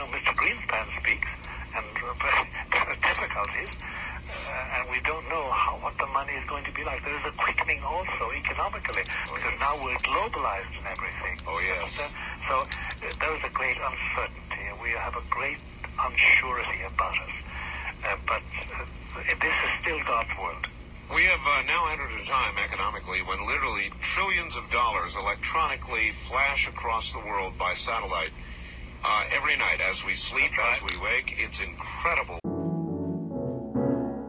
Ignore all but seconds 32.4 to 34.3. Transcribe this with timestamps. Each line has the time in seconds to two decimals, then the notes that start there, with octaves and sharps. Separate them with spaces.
32.44 F#2 E3 A3 D4 F#4
32.87 F#2 E3 A3 D4 F#4
33.31 C#2 B2 A3 C#4
33.75 C#2 B2 A3 C#4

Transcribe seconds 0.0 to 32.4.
know, Mr. Greenspan speaks, and there are difficulties, uh, and we don't know how what the money is going to be like. There is a quickening also economically because now we're globalized and everything. Oh, yes. So uh, there is a great uncertainty, and we have a great unsurety about us. Uh, but uh, this is still God's world. We have uh, now entered a time economically when literally trillions of dollars electronically flash across the world by satellite uh, every night as we sleep, That's as we wake. It's incredible